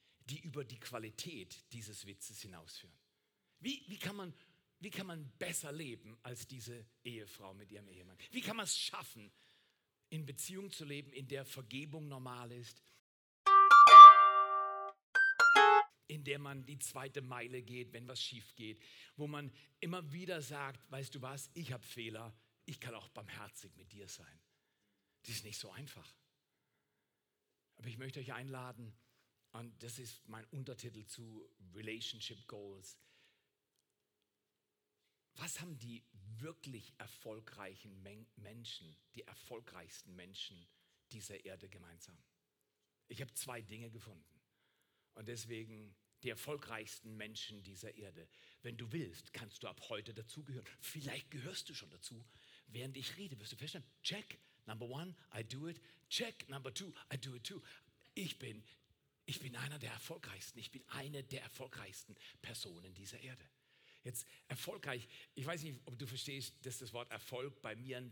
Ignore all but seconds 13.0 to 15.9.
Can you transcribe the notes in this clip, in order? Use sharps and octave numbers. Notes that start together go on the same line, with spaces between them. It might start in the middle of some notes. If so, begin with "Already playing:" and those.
G4
D6 F6
G4 D#5 F5 D6
G6
F6
F#4 G#4 A4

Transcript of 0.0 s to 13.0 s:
die über die Qualität dieses Witzes hinausführen. Wie, wie, kann man, wie kann man besser leben als diese Ehefrau mit ihrem Ehemann? Wie kann man es schaffen, in Beziehung zu leben, in der Vergebung normal ist,